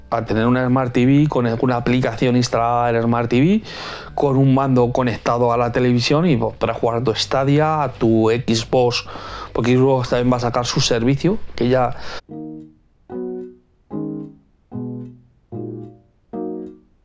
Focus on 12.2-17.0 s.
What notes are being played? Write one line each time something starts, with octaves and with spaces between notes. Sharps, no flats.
D#3 A#3 D#4
F#3 B3 F#4
D#3 G#3 C#4
B2 G#3 B3
A#2 G#3 D#4 F#4
F#3 A#3 D#4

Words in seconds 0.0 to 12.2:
a tener una Smart TV con una aplicación instalada en Smart TV, con un mando conectado a la televisión y para jugar a tu Stadia, a tu Xbox, porque Xbox también va a sacar su servicio, que ya